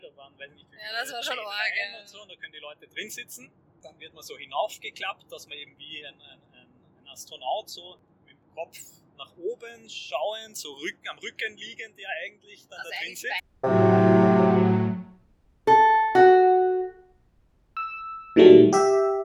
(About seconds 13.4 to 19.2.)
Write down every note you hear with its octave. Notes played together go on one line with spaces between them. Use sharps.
A2 C3 F#3
A4
F#4
E6
A#2 D#3 F#3 G3 A3
G4 E5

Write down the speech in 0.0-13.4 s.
Da waren, weiß nicht, wie viele ja, das war schon arg, ja. und so, und da können die Leute drin sitzen. Dann wird man so hinaufgeklappt, dass man eben wie ein, ein, ein Astronaut so mit dem Kopf nach oben schauend, so Rücken, am Rücken liegend ja eigentlich dann also da drin sitzt.